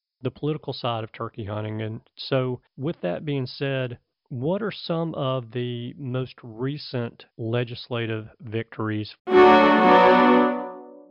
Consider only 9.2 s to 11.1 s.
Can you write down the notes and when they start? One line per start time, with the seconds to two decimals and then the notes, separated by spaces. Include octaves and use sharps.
9.31 F#3 A3 D4 F#4
9.80 F#3 B3 D4 F#4